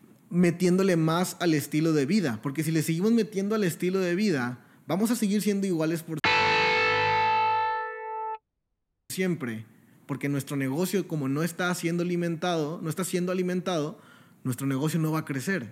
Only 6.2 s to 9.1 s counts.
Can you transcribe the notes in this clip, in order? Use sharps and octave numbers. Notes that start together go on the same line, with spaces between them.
A4 B4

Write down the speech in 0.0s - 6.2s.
metiéndole más al estilo de vida. Porque si le seguimos metiendo al estilo de vida, vamos a seguir siendo iguales por